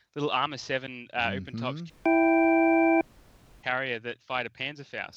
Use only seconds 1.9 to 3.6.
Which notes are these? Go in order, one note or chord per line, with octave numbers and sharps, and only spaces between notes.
E4 G5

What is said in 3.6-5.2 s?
carrier that fired a Panzerfaust.